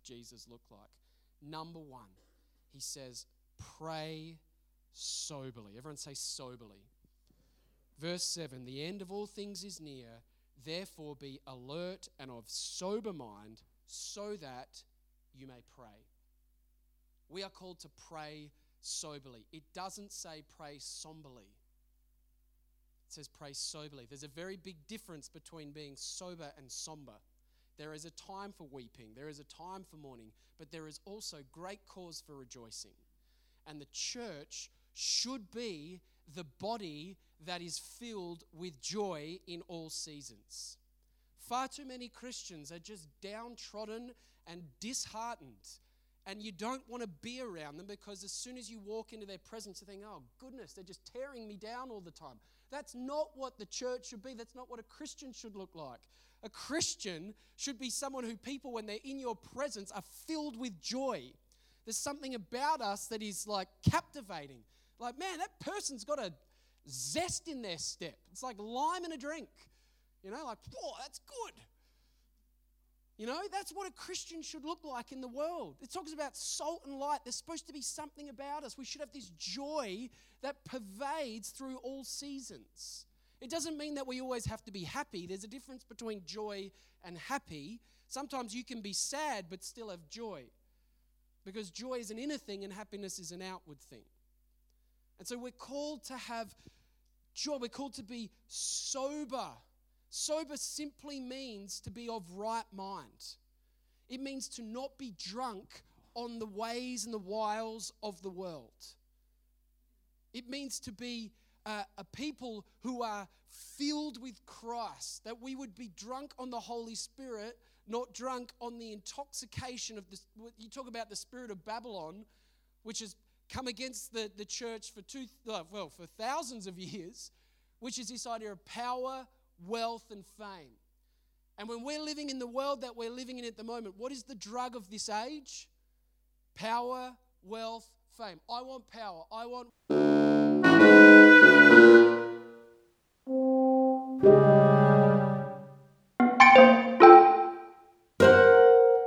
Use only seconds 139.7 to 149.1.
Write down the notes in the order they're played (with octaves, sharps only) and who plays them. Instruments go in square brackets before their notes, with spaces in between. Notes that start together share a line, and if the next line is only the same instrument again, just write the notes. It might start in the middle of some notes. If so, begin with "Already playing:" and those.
[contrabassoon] D2
[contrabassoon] A1 [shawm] F#4
[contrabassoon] G#2 [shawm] B4
[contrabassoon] D2
A#2
[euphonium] C4
[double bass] C#3 G3 [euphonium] G#3 [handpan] G4 G#4 D#5
[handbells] B3
G5 C6 A6 C#7 D7
A#3 C5
F4 A4 G5
[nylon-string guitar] A#4 C5 F#5